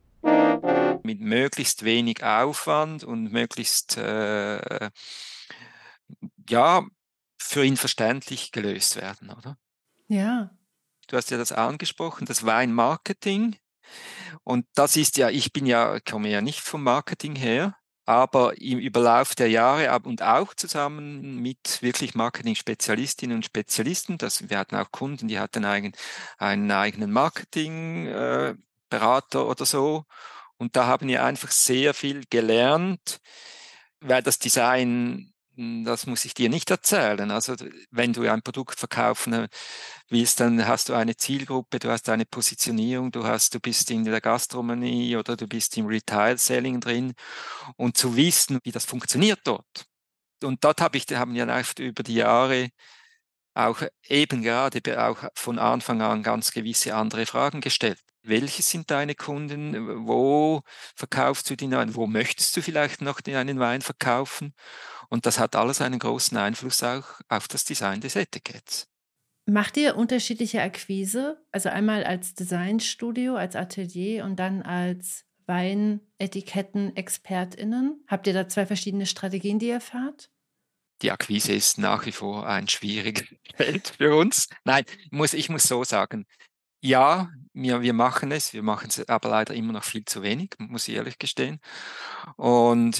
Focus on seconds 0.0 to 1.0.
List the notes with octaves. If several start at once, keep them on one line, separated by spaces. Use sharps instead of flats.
E3 A#3 C4 D4 D#4
C#3 F3 C4 D4 F#4